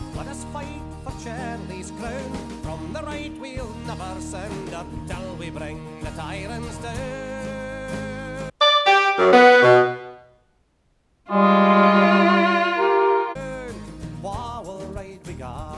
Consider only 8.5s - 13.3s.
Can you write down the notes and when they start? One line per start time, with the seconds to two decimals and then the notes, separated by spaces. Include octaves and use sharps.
8.60 D5
8.85 G4
9.19 F#2
9.32 B3
9.62 B2
11.31 G3 G#3 F4
12.78 G4 A#4